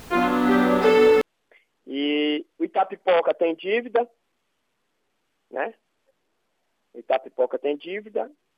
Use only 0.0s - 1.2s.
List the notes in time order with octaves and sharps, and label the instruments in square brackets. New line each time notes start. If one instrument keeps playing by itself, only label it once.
[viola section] F#3 B3 D4 F4
G4
A4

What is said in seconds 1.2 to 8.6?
E o Itapipoca tem dívida, né? O Itapipoca tem dívida.